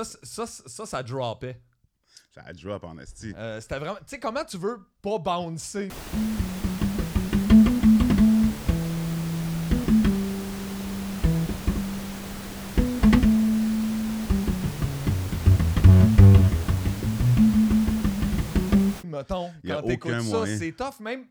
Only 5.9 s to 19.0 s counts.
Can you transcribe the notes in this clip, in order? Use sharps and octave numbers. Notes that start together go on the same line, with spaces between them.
A3
F#3
F#3
G3
E3
F#3
G3
A3
B3
A3
B3
G3
A3
D3
E3
B3
A3
G3
E3
F#3
F#3
G3
B3
A3
B3
A3
G3
F#3
D3
C#3
F#2
E2
F#2
E2
E2
F#2
A2
G2
F#2
E2
F#2
G2
A2
B2
A3
A3
A3
A3
G3
G3
F#3
E3
F#3
G3